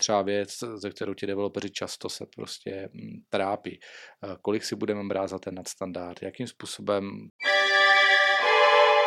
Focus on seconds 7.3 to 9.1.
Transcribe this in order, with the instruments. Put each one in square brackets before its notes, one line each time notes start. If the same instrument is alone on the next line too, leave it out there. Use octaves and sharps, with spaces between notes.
[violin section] G4 D5 G#6 A6 B6 D7
A4 B4 D5 G#5 C6